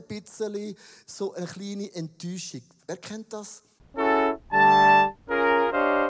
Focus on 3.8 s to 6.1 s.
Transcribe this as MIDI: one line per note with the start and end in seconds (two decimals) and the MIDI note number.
3.97 4.31 61
3.97 4.31 64
3.97 4.31 66
3.97 4.31 68
3.97 4.31 69
4.53 5.06 50
4.53 5.06 55
4.53 5.06 57
4.53 5.06 81
5.30 5.67 61
5.30 5.67 65
5.30 5.67 68
5.30 5.67 70
5.73 6.07 62
5.73 6.07 67
5.73 6.07 72
5.73 6.07 73
5.73 6.07 75
5.73 6.07 77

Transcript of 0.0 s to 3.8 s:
bisschen so eine kleine Enttäuschung. Wer kennt das?